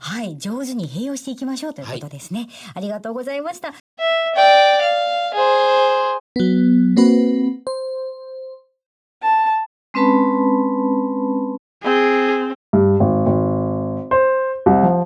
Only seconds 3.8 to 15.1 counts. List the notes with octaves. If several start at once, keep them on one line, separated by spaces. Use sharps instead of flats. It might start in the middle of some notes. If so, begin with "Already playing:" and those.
E5
D5 G5
F5
G#4 C5
F#3 B3
A#3 C4 F#4 B4
C5
A5
G#3 C4 C#4 B4 A5 B5
C4 G#4
G2
G#1
G#1
C5
C2
F3